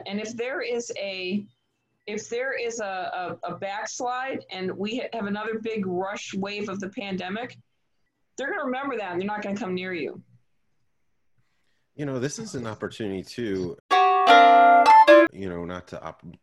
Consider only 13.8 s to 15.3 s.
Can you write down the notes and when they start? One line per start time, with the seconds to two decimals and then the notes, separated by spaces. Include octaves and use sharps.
13.91 F#4 G4 C#5
14.27 C4 D4 A#4 F5
14.86 A5 C6 E6
15.08 E4 F4 D5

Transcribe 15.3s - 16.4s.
You know, not to. Op-